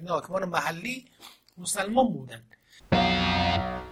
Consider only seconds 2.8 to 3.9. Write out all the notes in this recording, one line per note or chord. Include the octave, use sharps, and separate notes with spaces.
B1 F2 F5